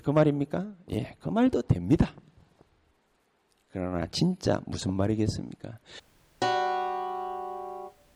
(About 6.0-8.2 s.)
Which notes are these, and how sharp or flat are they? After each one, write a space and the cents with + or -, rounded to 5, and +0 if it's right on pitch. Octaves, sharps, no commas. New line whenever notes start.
G3 +10 F#4 +0